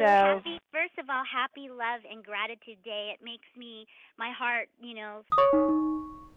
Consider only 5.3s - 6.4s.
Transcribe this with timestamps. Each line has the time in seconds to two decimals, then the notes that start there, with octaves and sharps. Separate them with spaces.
5.32 D#6
5.38 C#5 C#6
5.53 D#4
5.69 D#4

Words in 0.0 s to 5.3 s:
So- happy first of all, happy love and gratitude day. It makes me my heart, you know,